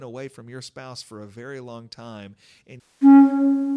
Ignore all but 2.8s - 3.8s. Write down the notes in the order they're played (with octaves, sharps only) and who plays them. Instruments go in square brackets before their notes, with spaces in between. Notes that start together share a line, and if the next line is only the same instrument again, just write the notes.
[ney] C#4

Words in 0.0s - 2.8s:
away from your spouse for a very long time, and